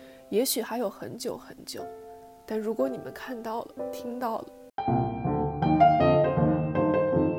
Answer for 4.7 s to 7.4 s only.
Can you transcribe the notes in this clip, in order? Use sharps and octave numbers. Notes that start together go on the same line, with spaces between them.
G5
C2 A#2
D2 D3
D#2 D#3 G5
F5
F2 D3 D#5
C5
D#2 D#3
G2 D#3 C5
C5
F2 D#3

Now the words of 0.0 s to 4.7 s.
也许还有很久很久，但如果你们看到了、听到了，